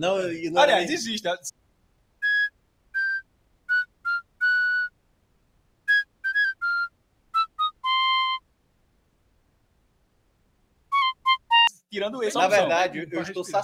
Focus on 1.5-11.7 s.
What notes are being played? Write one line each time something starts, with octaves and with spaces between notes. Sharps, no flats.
G#6
G6
F#6
F6
F#6
G#6
G6
G#6
G6
F6
E6
D#6
C6
C#6
C6
C6
A#5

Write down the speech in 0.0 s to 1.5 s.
não, não Aliás, era- existe,